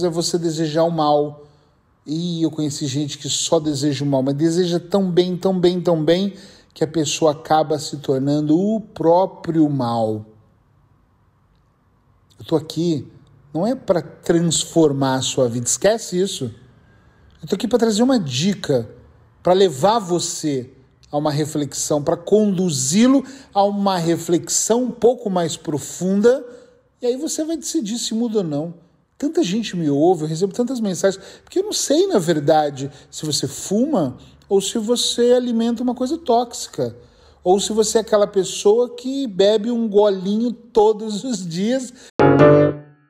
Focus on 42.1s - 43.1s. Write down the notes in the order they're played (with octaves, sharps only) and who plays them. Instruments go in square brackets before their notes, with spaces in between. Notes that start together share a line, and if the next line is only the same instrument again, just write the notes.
[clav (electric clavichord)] G1 [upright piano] C#3 C#4
[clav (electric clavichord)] G1 [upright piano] D3 D4